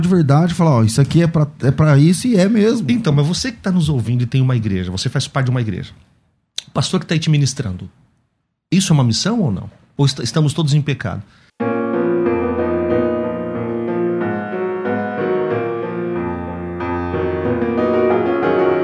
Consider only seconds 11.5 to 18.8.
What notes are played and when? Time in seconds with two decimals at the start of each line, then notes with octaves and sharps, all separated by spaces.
11.60 A#2 A#3 C#4
11.93 F3 B3
12.25 F2 A#3
12.42 B3
12.58 F3 B3 D#4
12.90 A#2 B3 D#4
13.23 F3
13.55 A#2
13.88 F3
14.21 G#2
14.52 F#3
14.85 G#2 B3
15.18 D#3 F#3
15.50 A#2 A#3
15.82 F3
16.15 F2
16.47 F3
16.80 F2
17.13 D#3 F#3
17.45 A#2 B3
17.61 A#3
17.77 F#3 B3 D#4
17.93 F#4 A#4
18.10 F#2 F4 G#4
18.26 C#4 F4
18.43 D#3 F#3 F4 G#4
18.59 F#4 A#4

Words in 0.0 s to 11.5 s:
de verdade, fala, ó, isso aqui é para é pra isso e é mesmo. Então, mas você que está nos ouvindo e tem uma igreja, você faz parte de uma igreja. O pastor que está aí te ministrando, isso é uma missão ou não? Ou estamos todos em pecado?